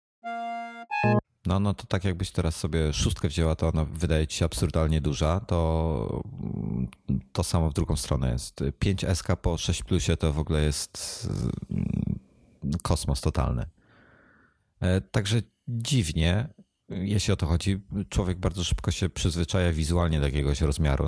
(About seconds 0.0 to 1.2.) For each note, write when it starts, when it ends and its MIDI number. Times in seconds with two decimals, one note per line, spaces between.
0.25 0.82 58
0.25 0.82 77
0.91 1.12 80
0.91 1.12 81
1.04 1.19 46
1.04 1.19 56